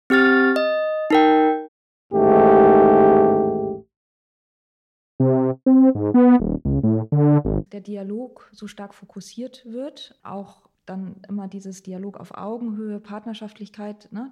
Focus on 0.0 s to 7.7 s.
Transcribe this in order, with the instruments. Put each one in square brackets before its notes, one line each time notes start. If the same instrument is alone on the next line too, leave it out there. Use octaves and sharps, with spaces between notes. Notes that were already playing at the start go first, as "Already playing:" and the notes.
[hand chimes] C4 G4 F6 A6
D#5
D#4 A#4 G5
[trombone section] A1 D#2 G#2 A3 G4
[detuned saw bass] C3
C4
G#2
B3
D#1
C#2
A2
D3
G#1